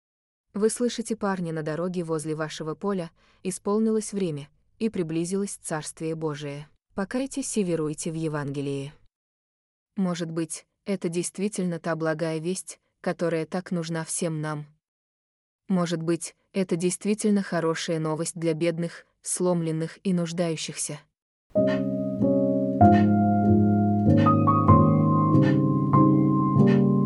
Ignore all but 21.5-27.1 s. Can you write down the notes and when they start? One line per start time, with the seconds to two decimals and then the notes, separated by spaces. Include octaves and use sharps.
21.55 C3 G3 C#4 D#5
22.18 C3 G3 C#4
22.80 G#2 F3 G#3 F5
23.43 G#2 F3 G#3
24.06 G#2 D#3 A#3 C#4
24.26 D#6
24.47 C#6
24.68 G#2 D#3 A#3 C#4 C6
25.31 C#3 G3 C4 D#4
25.93 C#3 G3 C4 D#4 C6
26.55 C#3 G3 A#3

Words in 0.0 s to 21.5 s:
Вы слышите парня на дороге возле вашего поля, исполнилось время, и приблизилось Царствие Божие. Покайтесь и веруйте в Евангелие. Может быть, это действительно та благая весть, которая так нужна всем нам. Может быть, это действительно хорошая новость для бедных, сломленных и нуждающихся.